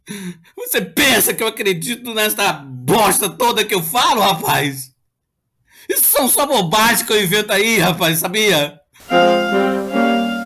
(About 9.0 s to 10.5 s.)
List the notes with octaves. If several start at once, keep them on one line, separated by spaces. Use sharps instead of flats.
F3 G#3 C4 F5
G3 C4
G3 A#3 C#4 F5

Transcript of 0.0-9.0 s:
Você pensa que eu acredito nessa bosta toda que eu falo, rapaz? Isso são só bobagens que eu invento aí, rapaz, sabia?